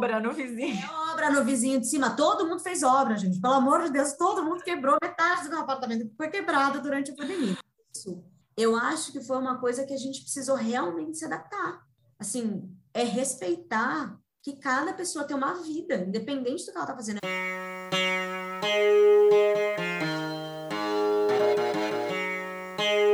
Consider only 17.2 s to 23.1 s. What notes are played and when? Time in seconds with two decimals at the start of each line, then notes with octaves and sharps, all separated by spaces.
17.23 F#3
17.92 F#3
18.62 G#3
19.31 G#3
19.55 G#3
19.77 F3
20.00 D#3
20.71 G#2
21.29 B2
21.39 A#2
21.57 A#2
21.74 G#2
21.91 A#2
22.09 F#3
22.78 G#3